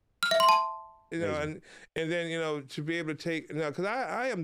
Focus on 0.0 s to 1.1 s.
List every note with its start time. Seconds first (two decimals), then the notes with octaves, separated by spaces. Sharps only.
0.23 F6
0.31 E5
0.40 C6
0.49 A5